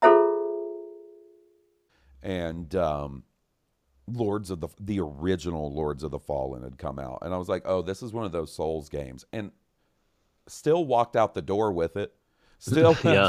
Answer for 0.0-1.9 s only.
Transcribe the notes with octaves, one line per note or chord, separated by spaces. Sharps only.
F4 G#4 A4 C5 E5 A#5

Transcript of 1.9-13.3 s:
And um, Lords of the, the original Lords of the Fallen had come out. And I was like, oh, this is one of those Souls games. And still walked out the door with it. Still, Yeah.